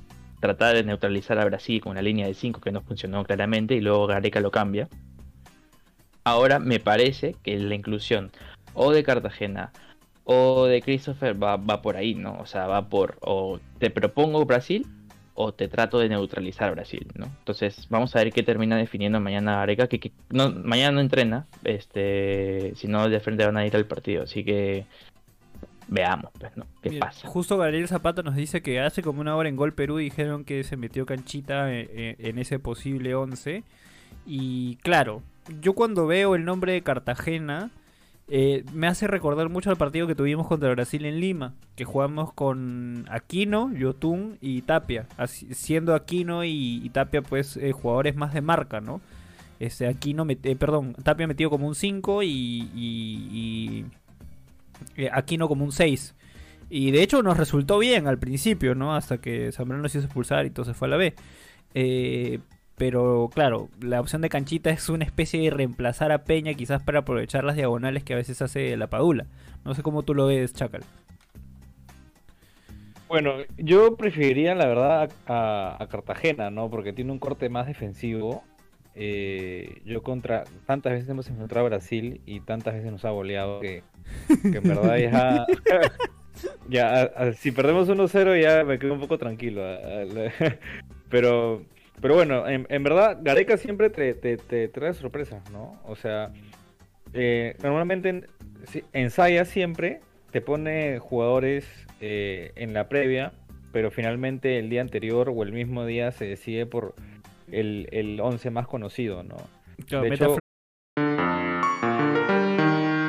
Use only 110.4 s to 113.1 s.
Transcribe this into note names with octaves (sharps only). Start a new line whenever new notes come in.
D3
F2
C#6
A#2
D3
A#4
G3
D#3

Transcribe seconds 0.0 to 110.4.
tratar de neutralizar a Brasil con una línea de 5 que no funcionó claramente y luego Gareca lo cambia. Ahora me parece que la inclusión o de Cartagena o de Christopher va, va por ahí, ¿no? O sea, va por o te propongo Brasil o te trato de neutralizar Brasil, ¿no? Entonces vamos a ver qué termina definiendo mañana Gareca, que, no, mañana no entrena, este, si no de frente van a ir al partido, así que veamos, pues, ¿no? ¿Qué Mira, pasa? Justo Gabriel Zapata nos dice que hace como una hora en Gol Perú dijeron que se metió canchita en, en- en ese posible 11. Y claro, yo cuando veo el nombre de Cartagena, eh, me hace recordar mucho al partido que tuvimos contra Brasil en Lima, que jugamos con Aquino, Yotun y Tapia, así- siendo Aquino y, y Tapia pues eh, jugadores más de marca, ¿no? Este, Aquino, met- eh, perdón, Tapia metido como un 5 y, y- y, eh, Aquino como un 6. Y de hecho nos resultó bien al principio, ¿no? Hasta que Zambrano nos hizo expulsar y se fue a la B. Eh, pero claro, la opción de canchita es una especie de reemplazar a Peña quizás para aprovechar las diagonales que a veces hace la Padula. No sé cómo tú lo ves, Chacal. Bueno, yo preferiría, la verdad, a, a Cartagena, ¿no? Porque tiene un corte más defensivo. Eh, yo contra tantas veces hemos enfrentado a Brasil y tantas veces nos ha goleado que, que en verdad ya, ya a- a- si perdemos 1-0 ya me quedo un poco tranquilo. a- Pero, pero bueno, en, en verdad Gareca siempre te, te- te trae sorpresas, ¿no? O sea, eh, normalmente ensaya siempre, te pone jugadores eh, en la previa, pero finalmente el día anterior o el mismo día se decide por el, el 11 más conocido, ¿no? Claro, de hecho,